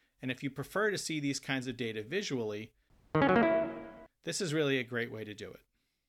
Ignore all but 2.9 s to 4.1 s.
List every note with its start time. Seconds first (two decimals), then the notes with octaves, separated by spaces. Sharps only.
3.15 D#3
3.22 C#4
3.29 F#3
3.36 A#3
3.43 E4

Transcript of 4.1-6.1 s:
this is really a great way to do it.